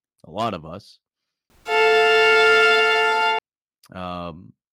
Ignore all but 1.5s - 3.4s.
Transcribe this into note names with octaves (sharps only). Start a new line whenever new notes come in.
A4 F5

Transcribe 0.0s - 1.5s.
a lot of us.